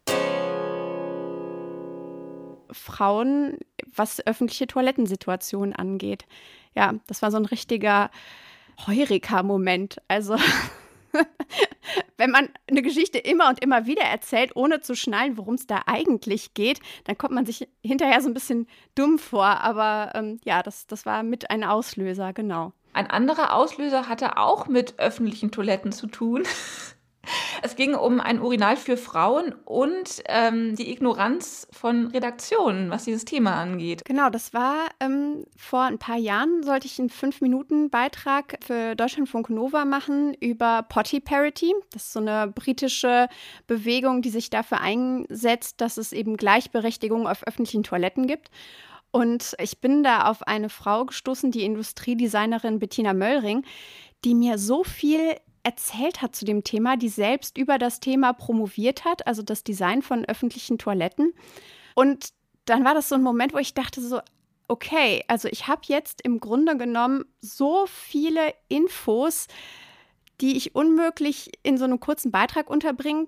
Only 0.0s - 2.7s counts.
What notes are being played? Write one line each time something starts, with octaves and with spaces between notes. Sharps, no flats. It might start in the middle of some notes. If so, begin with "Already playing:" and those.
C#3 F3 G#3 B3 C#4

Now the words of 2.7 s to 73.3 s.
Frauen, was öffentliche Toilettensituationen angeht. Ja, das war so ein richtiger Heureka-Moment. Also, wenn man eine Geschichte immer und immer wieder erzählt, ohne zu schnallen, worum es da eigentlich geht, dann kommt man sich hinterher so ein bisschen dumm vor. Aber ähm, ja, das, das war mit ein Auslöser, genau. Ein anderer Auslöser hatte auch mit öffentlichen Toiletten zu tun. Es ging um ein Urinal für Frauen und ähm, die Ignoranz von Redaktionen, was dieses Thema angeht. Genau, das war ähm, vor ein paar Jahren, sollte ich einen Fünf-Minuten-Beitrag für Deutschlandfunk Nova machen über Potty Parity. Das ist so eine britische Bewegung, die sich dafür einsetzt, dass es eben Gleichberechtigung auf öffentlichen Toiletten gibt. Und ich bin da auf eine Frau gestoßen, die Industriedesignerin Bettina Möllring, die mir so viel erzählt hat zu dem Thema, die selbst über das Thema promoviert hat, also das Design von öffentlichen Toiletten. Und dann war das so ein Moment, wo ich dachte so, okay, also ich habe jetzt im Grunde genommen so viele Infos, die ich unmöglich in so einem kurzen Beitrag unterbringen